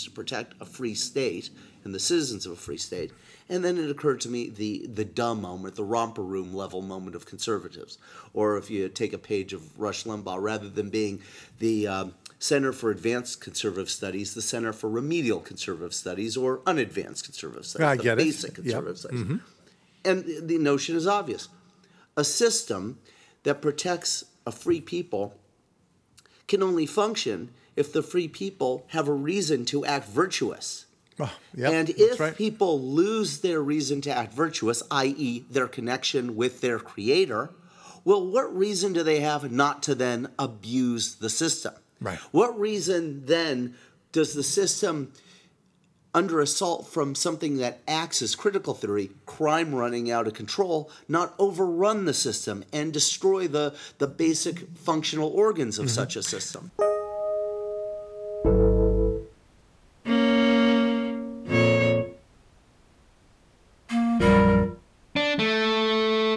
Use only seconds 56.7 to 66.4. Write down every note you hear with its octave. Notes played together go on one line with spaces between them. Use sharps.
G#4 D#5
G#1 F#3 E4 A4 B4
A#3 C#4
F2 A#2 C#5
A#3
A#1 F#2 F3 G3 A#4
D4
A3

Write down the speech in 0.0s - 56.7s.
to protect a free state and the citizens of a free state. And then it occurred to me the, the dumb moment, the romper room level moment of conservatives. Or if you take a page of Rush Limbaugh, rather than being the um, Center for Advanced Conservative Studies, the Center for Remedial Conservative Studies, or Unadvanced Conservative Studies, I the get it. basic Yep. conservative studies. And the- the notion is obvious. A system that protects a free people can only function if the free people have a reason to act virtuous. Oh, yep, and if right. people lose their reason to act virtuous, i.e., their connection with their creator, well, what reason do they have not to then abuse the system? Right. What reason then does the system, under assault from something that acts as critical theory, crime running out of control, not overrun the system and destroy the, the basic functional organs of such a system?